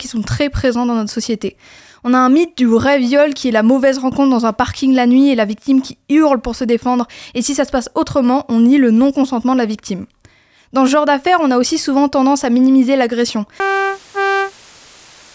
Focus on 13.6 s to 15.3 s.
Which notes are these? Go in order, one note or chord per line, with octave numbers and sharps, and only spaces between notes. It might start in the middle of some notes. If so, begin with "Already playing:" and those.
Already playing: G4
G4